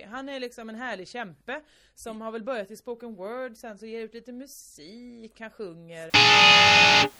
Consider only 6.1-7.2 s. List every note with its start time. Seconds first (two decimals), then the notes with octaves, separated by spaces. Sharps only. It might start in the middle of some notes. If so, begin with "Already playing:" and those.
6.15 D4 G#4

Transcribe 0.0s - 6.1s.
Han är liksom en härlig kämpe. Som har väl börjat i spoken word, sen så ger ut lite musik, han sjunger.